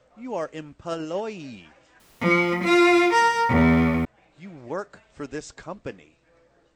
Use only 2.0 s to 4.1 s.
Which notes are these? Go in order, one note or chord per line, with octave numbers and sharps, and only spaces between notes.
F3
F4
A#4
E2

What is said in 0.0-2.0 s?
You are employee.